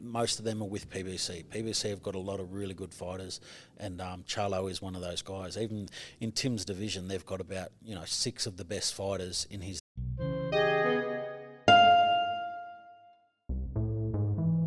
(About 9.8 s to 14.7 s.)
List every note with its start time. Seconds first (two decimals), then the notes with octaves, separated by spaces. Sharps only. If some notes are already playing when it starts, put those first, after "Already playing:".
9.97 B1
10.19 C#3 E3 C5
10.52 G4 G#4 D#5
10.84 B3
11.68 F5
13.49 C2
13.76 A2
14.14 G#2
14.38 E3